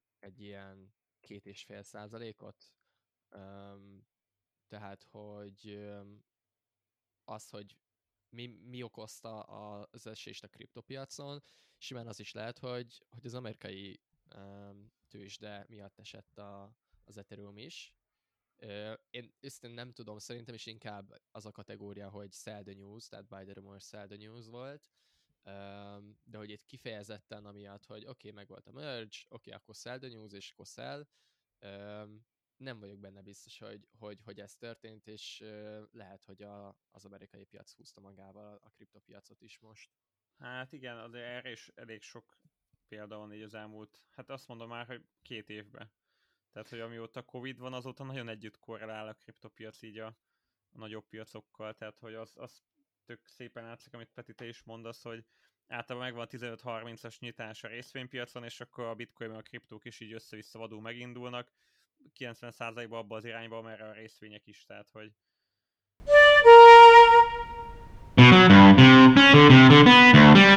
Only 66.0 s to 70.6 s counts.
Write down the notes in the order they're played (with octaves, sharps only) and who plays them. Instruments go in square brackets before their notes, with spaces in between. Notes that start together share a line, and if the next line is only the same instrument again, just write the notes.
[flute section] D5
A#4
[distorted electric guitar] B2
F#3
G2
C3
C#4
D3
C3
D3
B3
D2
G3